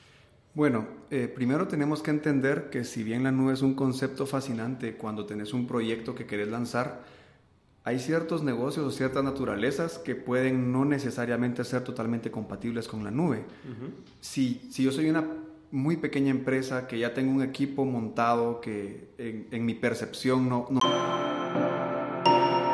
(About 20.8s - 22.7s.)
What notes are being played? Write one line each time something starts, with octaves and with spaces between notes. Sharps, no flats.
D2 C3 F3 D4 C6
D2 C3 F3 D4
D2 C3 F3 D4 A#5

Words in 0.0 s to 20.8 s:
Bueno, eh, primero tenemos que entender que si bien la nube es un concepto fascinante cuando tenés un proyecto que querés lanzar, hay ciertos negocios o ciertas naturalezas que pueden no necesariamente ser totalmente compatibles con la nube. si, si, yo soy una muy pequeña empresa que ya tengo un equipo montado que en, mi percepción no, no,